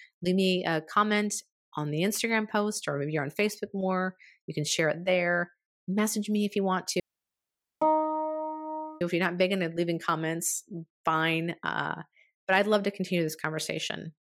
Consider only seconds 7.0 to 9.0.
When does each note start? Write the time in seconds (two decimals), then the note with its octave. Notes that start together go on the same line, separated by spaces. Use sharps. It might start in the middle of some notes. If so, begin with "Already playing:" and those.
7.81 D#4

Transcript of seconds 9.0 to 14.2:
If you're not big into leaving comments, fine. Uh, but I'd love to continue this conversation.